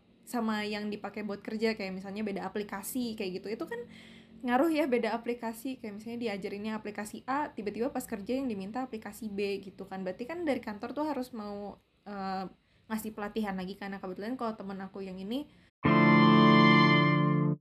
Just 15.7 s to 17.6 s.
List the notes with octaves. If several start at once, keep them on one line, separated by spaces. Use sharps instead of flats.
A2 D3 F3 A3 D5 C6